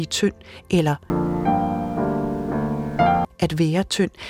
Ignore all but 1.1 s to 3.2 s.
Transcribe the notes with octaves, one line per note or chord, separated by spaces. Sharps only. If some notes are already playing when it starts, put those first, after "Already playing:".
Already playing: F2 D3 F3 A#3
G2 F3 A#3 G5
D2 D3 G3 A#3
D2 D3 A#3
F2 F3 A#3 F5
G5